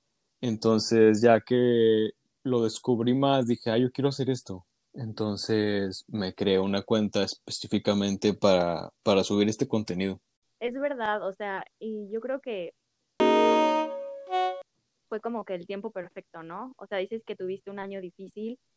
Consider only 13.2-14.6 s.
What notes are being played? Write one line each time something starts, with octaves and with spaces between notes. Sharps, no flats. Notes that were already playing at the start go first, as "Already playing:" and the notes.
Already playing: A#3 C#4 D#4 F#4 G#4 A#4
C#5
F#4